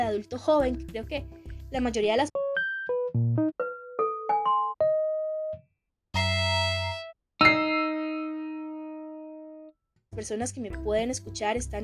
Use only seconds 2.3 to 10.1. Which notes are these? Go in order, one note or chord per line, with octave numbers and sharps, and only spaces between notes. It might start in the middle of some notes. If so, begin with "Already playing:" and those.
C#5
G6
B4
A#2
D#4
B4
A4
G#5
C6
D#5
F#2 E5 A#5 C7
D#4 E6 C7